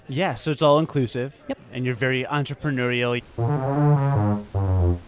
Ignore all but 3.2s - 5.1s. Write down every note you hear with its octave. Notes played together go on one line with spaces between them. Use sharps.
A#2
D3
C3
C#3
D3
C#3
G#2
G2
F#2
F2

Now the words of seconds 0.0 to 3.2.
Yeah, so it's all inclusive. Yep. And you're very entrepreneurial.